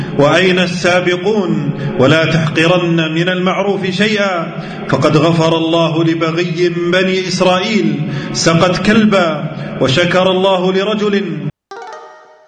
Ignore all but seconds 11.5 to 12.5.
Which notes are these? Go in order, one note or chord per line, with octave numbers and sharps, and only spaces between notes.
G4
A#4
F#5
A4
D#5